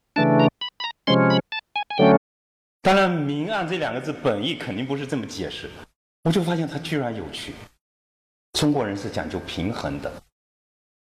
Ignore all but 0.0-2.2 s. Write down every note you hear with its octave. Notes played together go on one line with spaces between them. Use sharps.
C#3 E3 A3 D4 A5
A#5
B5
B5
A#5
C3 F3 G#3 C#4 C6
B5
A5
G#5
G#5
D3 F#3 A3 C#4 G5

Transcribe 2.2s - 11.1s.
当然，“明暗”这两个字本意肯定不是这么解释。我就发现它居然有趣。中国人是讲究平衡的。